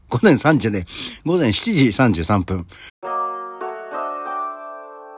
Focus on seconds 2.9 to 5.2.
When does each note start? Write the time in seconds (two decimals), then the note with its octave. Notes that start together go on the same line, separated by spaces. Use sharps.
3.03 F#3 A#3 D#5
3.60 A3 F#4 C#5
3.91 D4 C5 D#5 E5
4.25 G5 D6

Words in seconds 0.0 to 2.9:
午前3時ね。午前7時33分。